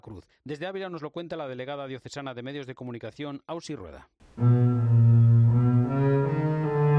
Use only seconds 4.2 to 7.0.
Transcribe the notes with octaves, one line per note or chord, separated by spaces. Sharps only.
B2
A#2
B2
C#3
D#3
D3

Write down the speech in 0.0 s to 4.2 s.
Cruz. Desde Ávila nos lo cuenta la delegada diocesana de Medios de Comunicación, Ausi Rueda.